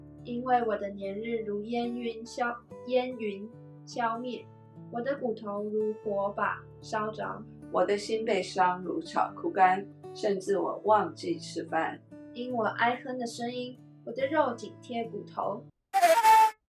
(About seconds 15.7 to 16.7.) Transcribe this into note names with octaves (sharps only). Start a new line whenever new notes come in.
G5
F5
E5
A#5
A5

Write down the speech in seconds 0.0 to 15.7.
因为我的年日如烟云消，烟云消灭。我的骨头如火把烧着，我的心被伤如草枯干，甚至我忘记吃饭。因我哀哼的声音，我的肉紧贴骨头。